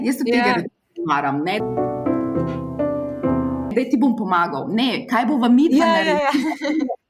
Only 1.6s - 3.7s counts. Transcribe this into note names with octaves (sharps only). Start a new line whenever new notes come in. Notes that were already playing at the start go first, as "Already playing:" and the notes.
Already playing: C2 B2 F#4 A4
D4 F#4
C4 E4
E2 C3 E3 C4
D4
E2 C3 E3 C4 E4